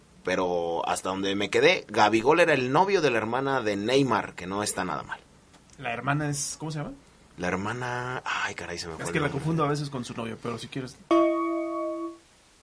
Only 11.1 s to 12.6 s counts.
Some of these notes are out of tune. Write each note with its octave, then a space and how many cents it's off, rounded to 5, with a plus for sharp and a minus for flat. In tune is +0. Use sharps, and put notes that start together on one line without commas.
E4 +25 D#5 +0 C#6 +15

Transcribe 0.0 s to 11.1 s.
pero hasta donde me quedé, Gabigol era el novio de la hermana de Neymar, que no está nada mal. La hermana es, ¿cómo se llama? La hermana, ay caray, se me fue. Es que la confundo a veces con su novio, pero si quieres